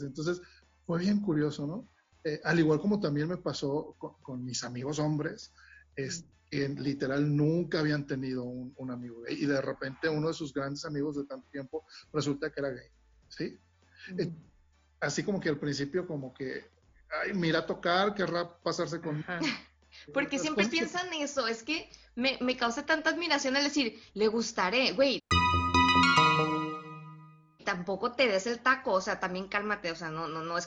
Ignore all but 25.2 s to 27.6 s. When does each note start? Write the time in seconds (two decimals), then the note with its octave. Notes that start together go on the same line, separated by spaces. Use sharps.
25.31 F2 B5 D#6
25.53 F2
25.74 F2 B5 D#6
25.88 B5 D#6
25.95 F2
26.03 C#6 F6
26.16 D#3 B5 D#6
26.39 D#3